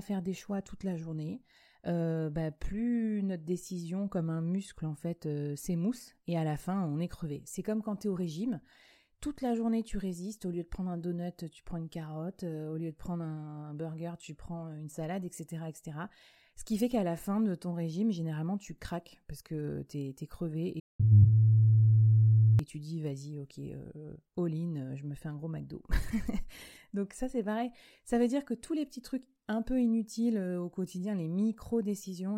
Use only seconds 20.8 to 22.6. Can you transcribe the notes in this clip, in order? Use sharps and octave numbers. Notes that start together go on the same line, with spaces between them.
A2
G#2
A2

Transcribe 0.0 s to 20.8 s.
faire des choix toute la journée, euh, bah, plus notre décision, comme un muscle en fait, euh, s'émousse et à la fin on est crevé. C'est comme quand tu es au régime. Toute la journée tu résistes, au lieu de prendre un donut, tu prends une carotte, euh, au lieu de prendre un, burger, tu prends une salade, etc. etc. Ce qui fait qu'à la fin de ton régime, généralement tu craques parce que t'es es crevé